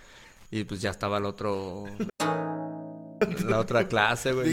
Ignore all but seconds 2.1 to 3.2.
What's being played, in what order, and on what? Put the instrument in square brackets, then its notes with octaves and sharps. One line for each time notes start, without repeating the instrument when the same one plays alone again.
[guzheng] A2 E3 C#4 D#4